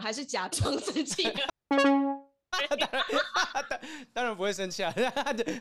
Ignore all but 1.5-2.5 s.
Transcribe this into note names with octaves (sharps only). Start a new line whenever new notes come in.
C#4
C#5
C#4